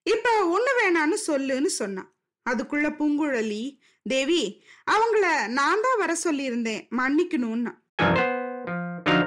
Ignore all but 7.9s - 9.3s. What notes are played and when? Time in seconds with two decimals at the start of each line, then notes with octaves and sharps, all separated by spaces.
7.99 C2 F#2 E3 F3 A4 G#5
8.16 B3 C5
8.67 F3
9.06 D3 F3 F#3 D#4 F5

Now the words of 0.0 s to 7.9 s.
இப்ப ஒண்ணு வேணான்னு சொல்லுன்னு சொன்னான். அதுக்குள்ள பூங்குழலி தேவி அவங்கள நான் தான் வர சொல்லியிருந்தேன் மன்னிக்கணும்னா.